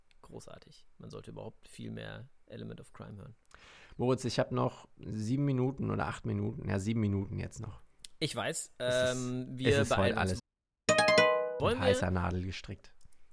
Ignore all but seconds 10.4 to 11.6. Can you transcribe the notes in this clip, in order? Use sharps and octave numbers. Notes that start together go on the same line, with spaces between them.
D#5
G#5
C6
B4